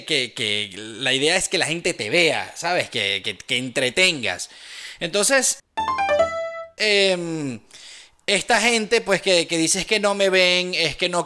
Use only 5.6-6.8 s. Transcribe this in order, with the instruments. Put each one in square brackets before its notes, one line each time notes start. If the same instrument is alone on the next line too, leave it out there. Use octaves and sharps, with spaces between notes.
[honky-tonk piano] A5
C6
G5
D5
E5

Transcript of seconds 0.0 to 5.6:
que, que, la idea es que la gente te vea, ¿sabes? Que, que, que entretengas. Entonces,